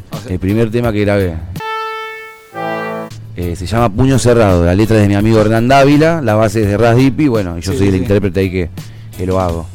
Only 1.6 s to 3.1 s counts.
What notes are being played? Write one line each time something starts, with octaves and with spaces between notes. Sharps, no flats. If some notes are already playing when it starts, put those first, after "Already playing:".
Already playing: A4
A2 E3 A3 G4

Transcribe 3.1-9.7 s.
Eh, se llama Puño Cerrado. La letra es de mi amigo Hernán Dávila, la base es de Ras Dipi, bueno, y yo Sí, soy sí, el intérprete ahí que, que lo hago.